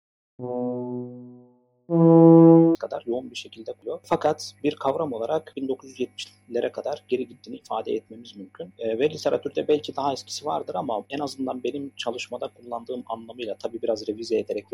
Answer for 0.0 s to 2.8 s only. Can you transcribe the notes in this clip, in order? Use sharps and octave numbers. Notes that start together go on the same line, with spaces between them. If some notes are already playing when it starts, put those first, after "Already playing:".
B2
E3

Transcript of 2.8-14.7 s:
kadar yoğun bir şekilde buluyor. Fakat bir kavram olarak 1970'lere kadar geri gittiğini ifade etmemiz mümkün. E, ve literatürde belki daha eskisi vardır ama en azından benim çalışmada kullandığım anlamıyla tabi biraz revize ederek